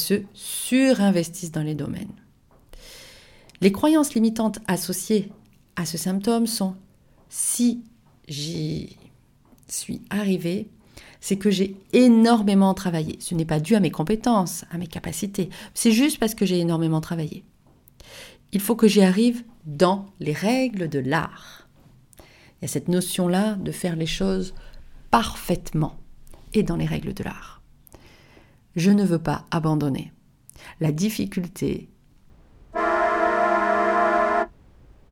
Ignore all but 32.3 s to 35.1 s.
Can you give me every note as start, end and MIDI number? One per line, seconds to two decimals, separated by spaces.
32.75 34.42 56
32.75 34.42 58
32.75 34.42 64
32.75 34.42 65